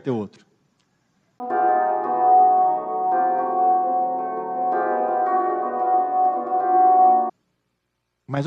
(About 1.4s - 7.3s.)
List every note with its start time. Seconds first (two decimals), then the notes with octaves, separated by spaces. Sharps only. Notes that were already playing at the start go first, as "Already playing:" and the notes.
Already playing: B3 D#4
1.50 G#3 F4 G4
1.68 D#4
1.86 G#3
2.04 B3 F#4
2.22 G#3
2.40 D#4
2.57 F#3 F#4
2.75 A3
2.93 F#3
3.11 C4 F4 G4
3.29 F#3
3.38 F#4
3.47 A3
3.65 F#3
3.83 C4
4.01 F#3
4.18 A3
4.37 F#3
4.54 C4
4.72 G#3 F4 G4
4.90 B3
5.08 F4
5.26 D4 F#4
5.44 G#3
5.62 B3
5.79 F4 F#4
5.97 D4
6.15 G#3
6.25 F#4
6.33 B3 F4
6.47 F4 F#4
6.60 F4 G4
6.69 D4 F#4
6.87 A#3 F#4
7.04 D4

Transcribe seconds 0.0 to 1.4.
ter outro.